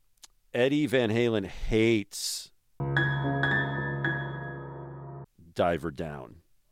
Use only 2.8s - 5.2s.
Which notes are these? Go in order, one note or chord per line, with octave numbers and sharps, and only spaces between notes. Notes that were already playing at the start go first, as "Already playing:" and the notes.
Already playing: C#2 G#3
E3 G#6
C#3
G#6
G#3 A6
C#2
E3 G#6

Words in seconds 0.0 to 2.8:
Eddie Van Halen hates